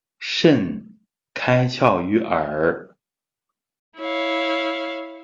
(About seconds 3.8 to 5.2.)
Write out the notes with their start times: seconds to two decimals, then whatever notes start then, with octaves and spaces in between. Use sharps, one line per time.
3.99 E4 C#5 F5